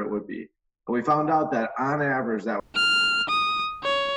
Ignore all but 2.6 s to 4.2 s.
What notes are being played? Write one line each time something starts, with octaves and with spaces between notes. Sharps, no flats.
F6
D#6
C#5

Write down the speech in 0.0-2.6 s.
it would be? And we found out that on average, that